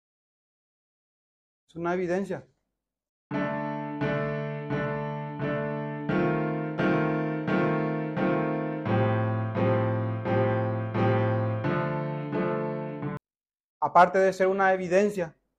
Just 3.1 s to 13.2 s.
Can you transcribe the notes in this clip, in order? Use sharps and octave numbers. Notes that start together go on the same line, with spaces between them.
D3 A3 D4
D3 A3 D4
D3 A3 D4
D3 A3 D4
D#3 A3 C4 F4
D#3 A3 C4 F4
D#3 A3 C4 F4
D#3 A3 C4 F4
A2 F3 C4 G4
A2 F3 C4 G4
A2 F3 C4 G4
A2 F3 C4 G4
D3 F3 A3
D3 F3 A3
D3